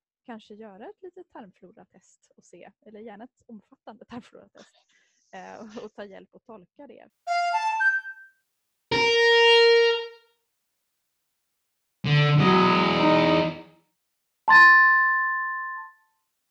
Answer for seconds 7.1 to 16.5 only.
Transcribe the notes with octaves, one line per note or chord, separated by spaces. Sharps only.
F5
A5
G6
A#4
D3
E2 F#3 D#5
D#4
A5 C6 A6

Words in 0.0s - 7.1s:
Kanske göra ett litet tarmfloratest och se, eller gärna ett omfattande tarmfloratest och, och ta hjälp och tolka det.